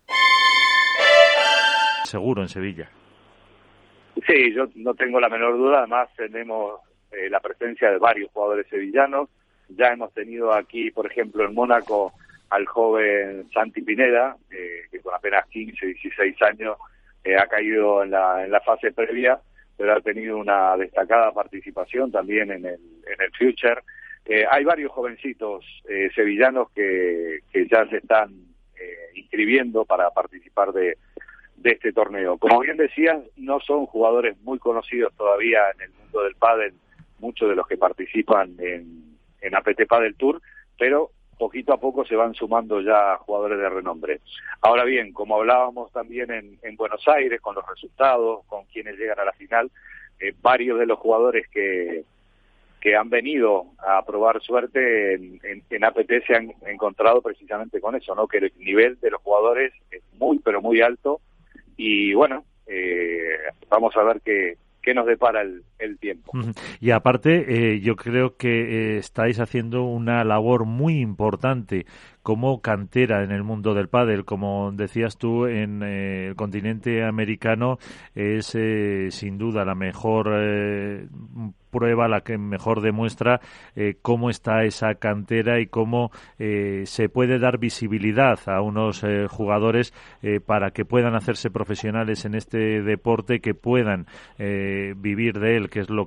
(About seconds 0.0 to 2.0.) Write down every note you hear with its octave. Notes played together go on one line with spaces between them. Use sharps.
C6 A6 C#7
D5 E5
A5 F6 G6